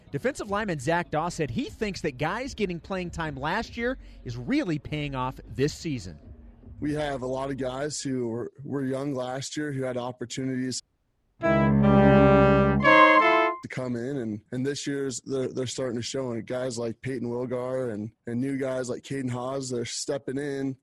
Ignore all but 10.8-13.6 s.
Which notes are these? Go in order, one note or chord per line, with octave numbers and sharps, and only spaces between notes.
C#2 D#3 E4
G3
D#4 C5 C#5 C6
E4 F4 A4